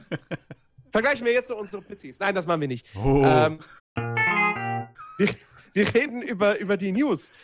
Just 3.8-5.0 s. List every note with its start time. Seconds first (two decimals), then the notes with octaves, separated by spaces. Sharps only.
3.97 A#2
4.17 A4
4.27 F3 G#3
4.36 G#4
4.56 A#2 G4